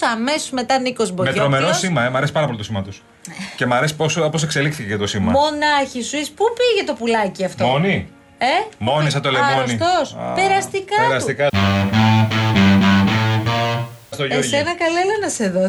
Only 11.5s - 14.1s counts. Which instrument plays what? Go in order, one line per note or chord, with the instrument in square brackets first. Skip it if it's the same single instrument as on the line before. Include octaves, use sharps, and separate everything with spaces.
[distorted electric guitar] G2
A2
A2
G2
G2
A2
A#2